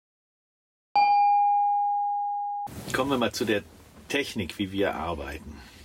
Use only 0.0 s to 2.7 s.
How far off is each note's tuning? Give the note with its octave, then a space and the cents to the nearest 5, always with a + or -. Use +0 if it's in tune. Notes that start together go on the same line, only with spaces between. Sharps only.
G#5 -30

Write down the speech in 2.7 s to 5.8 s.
kommen wir mal zu der Technik, wie wir arbeiten.